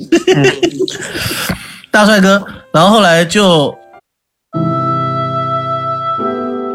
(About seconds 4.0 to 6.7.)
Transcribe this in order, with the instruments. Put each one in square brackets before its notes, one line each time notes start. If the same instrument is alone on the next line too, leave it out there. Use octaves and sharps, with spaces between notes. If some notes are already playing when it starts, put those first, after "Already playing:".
[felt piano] G#2 C3 E3 [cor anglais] E5
[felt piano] A3 B3 G4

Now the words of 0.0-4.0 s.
嗯大帅哥。然后后来就